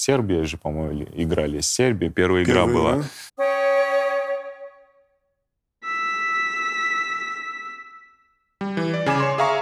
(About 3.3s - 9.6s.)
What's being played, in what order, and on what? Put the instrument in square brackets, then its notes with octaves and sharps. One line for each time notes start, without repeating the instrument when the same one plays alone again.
[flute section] C#4 C#5 G5 D#6
[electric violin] E6 B6
[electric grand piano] G3
E3
D5
C#3 G#5 D6 E7
C#5 C6
G#4 E5 F5 A#5 C#6